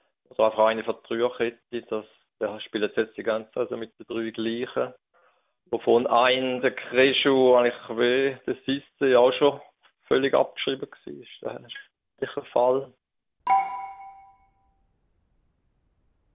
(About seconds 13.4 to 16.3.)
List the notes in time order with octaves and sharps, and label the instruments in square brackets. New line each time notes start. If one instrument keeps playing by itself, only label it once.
[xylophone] G5 B5